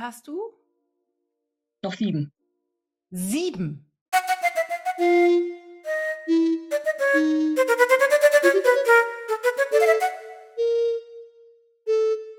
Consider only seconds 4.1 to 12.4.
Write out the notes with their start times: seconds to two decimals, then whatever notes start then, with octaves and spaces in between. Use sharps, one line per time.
4.13 F#5
4.28 F#5
4.42 F5
4.56 E5
4.70 F5
4.85 F#5
4.99 F4 F5
5.85 D#5
6.28 E4
6.71 D5
6.85 D#5
6.99 C#5
7.14 D#4
7.57 C5
7.68 A#4
7.78 B4
7.90 C5
8.00 C#5
8.11 D5
8.22 D5
8.32 D5
8.43 F4 C#5
8.53 G4
8.64 B4 C5
8.75 C#5
8.86 A#4
9.29 A4
9.44 B4
9.58 C#5
9.72 A4 D5
9.81 F5
9.87 E5
10.01 F#5
10.57 A#4
11.87 A4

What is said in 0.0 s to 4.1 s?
hast du? Noch sieben. Sieben?